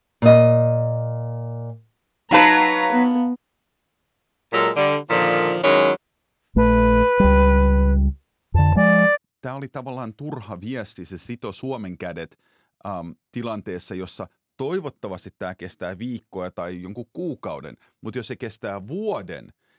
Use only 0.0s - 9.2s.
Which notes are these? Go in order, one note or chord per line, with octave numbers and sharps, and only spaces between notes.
A#2 D#5
F#3 D#4 B4 F5 A5 A#5
B3
A#2 F#3 G#3 A4 A#4
D3 G3
A#2 D3 D#3 F3
D#3 F#3 G#3 C#4 E4
A#1 A3 B4
C#2 G3
F2 D3 A5
F3 G#3 D5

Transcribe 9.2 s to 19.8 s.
tämä oli tavallaan turha viesti, se sito Suomen kädet ähm, tilanteessa, jossa toivottavasti tämä kestää viikkoja tai jonkun kuukauden, mutta jos se kestää vuoden,